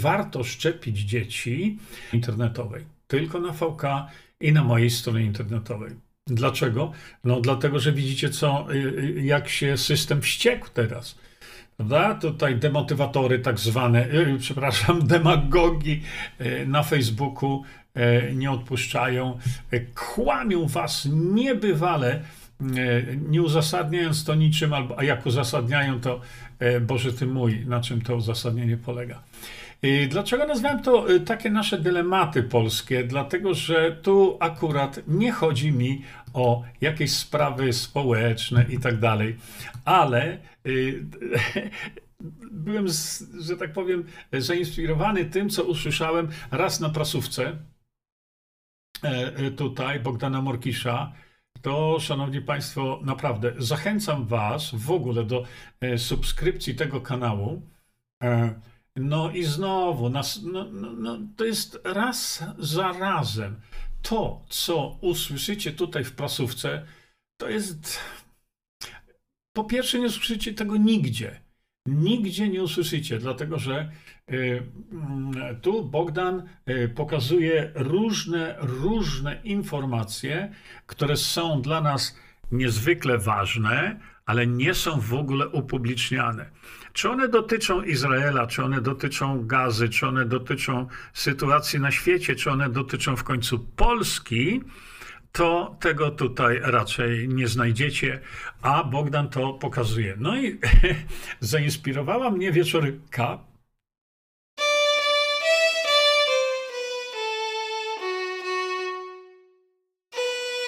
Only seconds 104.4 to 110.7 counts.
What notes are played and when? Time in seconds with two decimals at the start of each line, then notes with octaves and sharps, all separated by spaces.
104.59 D5
105.01 D5
105.43 E5
105.87 D5
106.29 C5
106.71 B4
107.15 A4
107.99 F#4
108.43 F#4
110.14 B4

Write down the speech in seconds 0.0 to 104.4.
warto szczepić dzieci internetowej tylko na VK i na mojej stronie internetowej. Dlaczego? No dlatego, że widzicie, co, y, y, jak się system wściekł teraz. Prawda? Tutaj demotywatory tak zwane, yy, przepraszam, demagogi na Facebooku nie odpuszczają, kłamią was niebywale, nie uzasadniając to niczym, albo, a jak uzasadniają to, Boże Ty mój, na czym to uzasadnienie polega. Dlaczego nazwałem to takie nasze dylematy polskie? Dlatego, że tu akurat nie chodzi mi o jakieś sprawy społeczne i tak dalej, ale byłem, że tak powiem, zainspirowany tym, co usłyszałem raz na prasówce e, e, tutaj Bogdana Morkisza. To, szanowni państwo, naprawdę zachęcam was w ogóle do e, subskrypcji tego kanału. No i znowu, nas, no, no, no, to jest raz za razem. To, co usłyszycie tutaj w prasówce, to jest. Po pierwsze, nie usłyszycie tego nigdzie nigdzie nie usłyszycie, dlatego że y, mm, tu Bogdan y, pokazuje różne, różne informacje, które są dla nas niezwykle ważne, ale nie są w ogóle upubliczniane. Czy one dotyczą Izraela, czy one dotyczą gazy, czy one dotyczą sytuacji na świecie, czy one dotyczą w końcu Polski, to tego tutaj raczej nie znajdziecie, a Bogdan to pokazuje. No i zainspirowała mnie wieczorka,